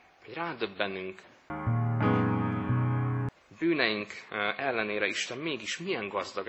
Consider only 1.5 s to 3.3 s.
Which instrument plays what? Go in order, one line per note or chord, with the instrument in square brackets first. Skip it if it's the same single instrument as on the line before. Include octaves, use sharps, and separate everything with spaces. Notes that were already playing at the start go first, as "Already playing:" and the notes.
Already playing: [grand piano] D#2 D#3 G#3
[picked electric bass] A#2
[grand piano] F#2 D#3 G#3 B3
[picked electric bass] B2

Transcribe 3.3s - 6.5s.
bűneink ellenére Isten mégis milyen gazdag